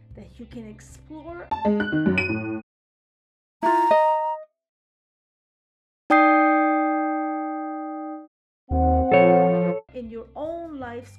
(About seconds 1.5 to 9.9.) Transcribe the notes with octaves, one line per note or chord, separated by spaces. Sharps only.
A5
G#3
F#6
D#3
F#2
D#7
A2
E4 F4 A#5
D#5
D#4 D5 G5 D#6 G6 C7
D#2 C4 F#5
F3 A4 C#5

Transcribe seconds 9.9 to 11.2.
in your own life's